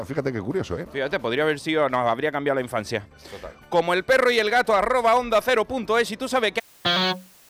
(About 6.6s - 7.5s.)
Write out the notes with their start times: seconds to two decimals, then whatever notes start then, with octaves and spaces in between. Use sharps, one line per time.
6.86 F3
6.96 F#3